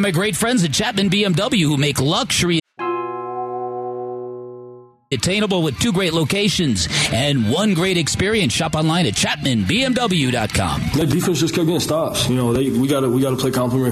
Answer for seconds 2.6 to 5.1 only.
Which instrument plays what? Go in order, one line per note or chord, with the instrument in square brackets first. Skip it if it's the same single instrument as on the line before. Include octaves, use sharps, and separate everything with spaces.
[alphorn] B2 [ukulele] F4 [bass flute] F#5 [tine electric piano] G#5 C6 E6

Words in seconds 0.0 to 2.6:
my great friends at Chapman BMW who make luxury